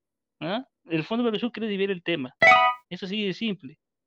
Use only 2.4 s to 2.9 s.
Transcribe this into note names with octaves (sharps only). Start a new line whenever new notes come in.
E5 F#5 B5 D#6